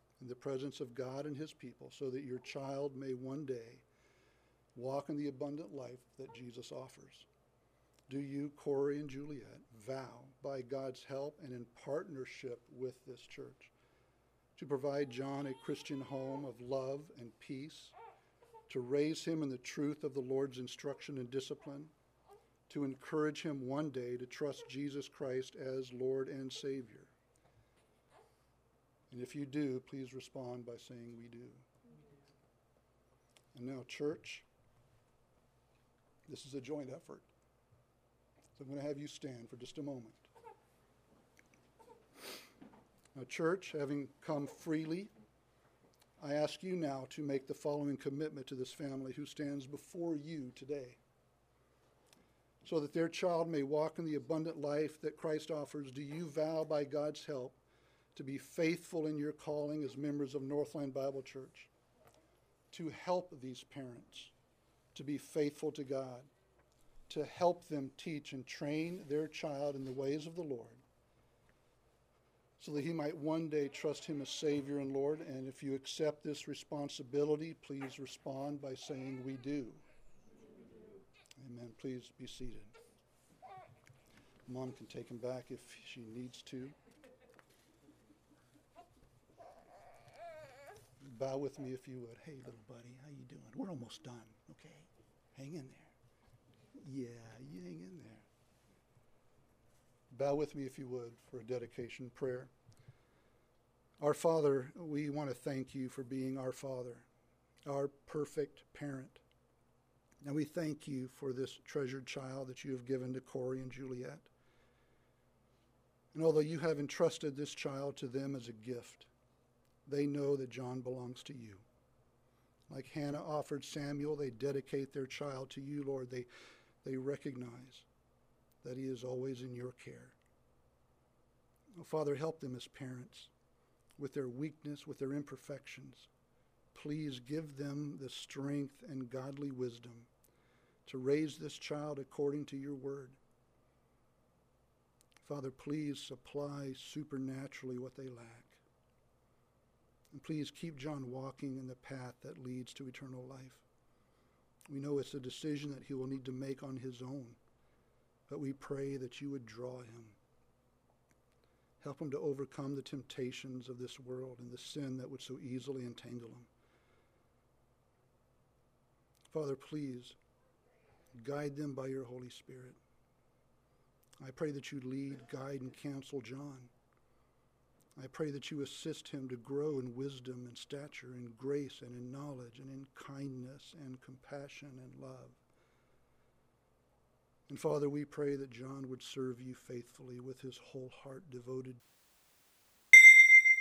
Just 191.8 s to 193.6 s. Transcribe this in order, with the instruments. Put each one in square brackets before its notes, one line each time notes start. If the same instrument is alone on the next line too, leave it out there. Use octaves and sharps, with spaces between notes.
[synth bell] C7